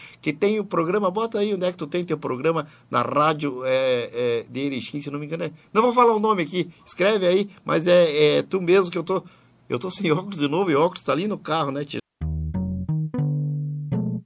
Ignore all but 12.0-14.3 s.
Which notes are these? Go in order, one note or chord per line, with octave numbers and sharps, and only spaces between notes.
D#2
F1 F#3
D#3
D3 B3
B2 F3 G#3 A3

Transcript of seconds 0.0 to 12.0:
que tem o programa. Bota aí onde é que tu tem teu programa na rádio é, é, de Erechim, se não me engano. é- Não vou falar o nome aqui, escreve aí, mas é, é tu mesmo que eu tô Eu tô sem óculos de novo e óculos tá ali no carro, né, tia?